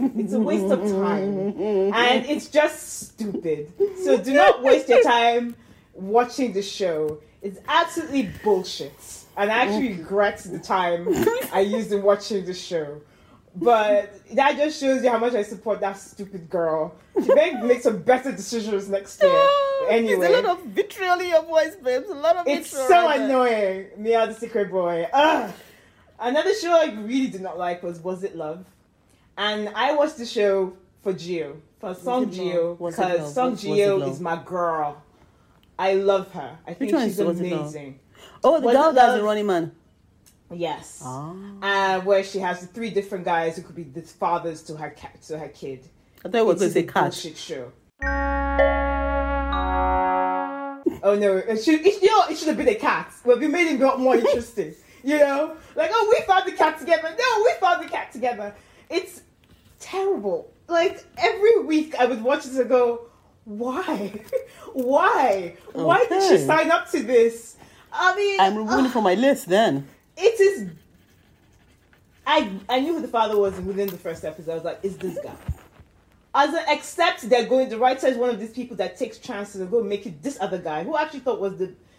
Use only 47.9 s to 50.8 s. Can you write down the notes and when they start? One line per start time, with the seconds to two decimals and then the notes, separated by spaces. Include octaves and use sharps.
48.02 B1 C#4 G6 A#6
48.59 C#5 D#5
49.52 F#3 D6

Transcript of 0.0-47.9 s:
It's a waste of time, and it's just stupid. So do not waste your time watching the show. It's absolutely bullshit, and I actually regret the time I used in watching the show. But that just shows you how much I support that stupid girl. She better make some better decisions next year. Anyway, There's a lot of vitriol in your voice, babes. A lot of it's so annoying. Meow the Secret Boy. Ugh. Another show I really did not like was Was It Love? And I watched the show for Ji-hyo, for Song It Ji-hyo, Love? Was It because Song Was- Was Ji-hyo is my girl. I love her. I think she's is Was It Love? amazing. Oh, the Was girl that's the running man. Yes. Ah. Uh, where she has three different guys who could be the fathers to her to her kid. I thought It going is to say a cat. bullshit show.